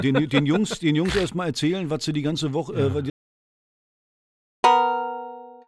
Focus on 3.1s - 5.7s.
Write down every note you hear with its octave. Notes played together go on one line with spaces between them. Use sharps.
B3 A#4